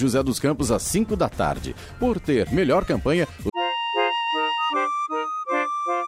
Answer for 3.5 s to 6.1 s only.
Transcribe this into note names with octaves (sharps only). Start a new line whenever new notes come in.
F4 C5 A#5
F4 G#4 C5
D#4 A#4
D#6
D4 G4 C5 D6
D#4 A#4 D#6
D4 F4 C5 D6
F4 C5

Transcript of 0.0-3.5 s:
José dos Campos, às 5 da tarde. Por ter melhor campanha, o